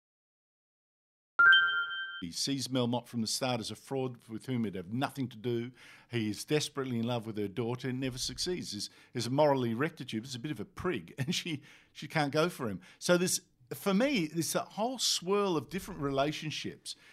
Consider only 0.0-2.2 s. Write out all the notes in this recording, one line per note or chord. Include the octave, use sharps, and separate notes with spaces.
F6
G6
G7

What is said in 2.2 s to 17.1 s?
He sees Melmotte from the start as a fraud with whom he'd have nothing to do. He is desperately in love with her daughter and never succeeds. Is is morally rectitude. Is a bit of a prig, and she she can't go for him. So there's for me, there's a whole swirl of different relationships